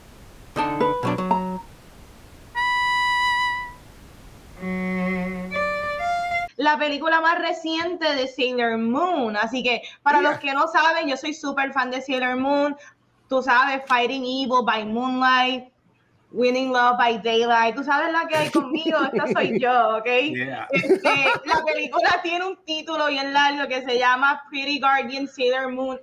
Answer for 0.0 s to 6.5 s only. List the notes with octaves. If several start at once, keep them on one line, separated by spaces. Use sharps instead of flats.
D3 D#4 A5
B4
B2 F#3 D4
F#3
A#5
B5
F#3
D5
F5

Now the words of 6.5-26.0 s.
la película más reciente de Sailor Moon. Así que para los que no saben, yo soy súper fan de Sailor Moon. Tú sabes, Fighting Evil by Moonlight, Winning Love by Daylight. Tú sabes la que hay conmigo, esta soy yo, ¿ok? Yeah. Este, la película tiene un título bien largo que se llama Pretty Guardian Sailor Moon